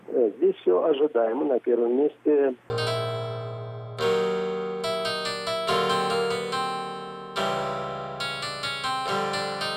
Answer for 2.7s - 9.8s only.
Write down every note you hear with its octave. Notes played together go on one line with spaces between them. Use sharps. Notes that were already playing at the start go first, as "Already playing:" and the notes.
Already playing: A#1 G#2 D#3
D#4
E4
D#2 D#3 F#3
E4
D#4
D4
E4
D#2 D3 F#3 F4
C4
A#3
B3
C4
C#2 C#3 E3 G3
C#4
D4
C#4
C4
F2 D3 G3
D4
D#4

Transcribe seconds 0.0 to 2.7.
Э, здесь все ожидаемо. На первом месте